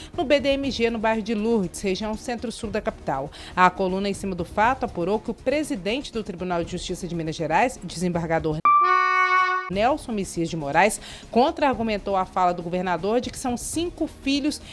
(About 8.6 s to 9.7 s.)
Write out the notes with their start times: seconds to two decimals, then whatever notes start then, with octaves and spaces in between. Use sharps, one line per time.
8.65 D6
8.83 F#4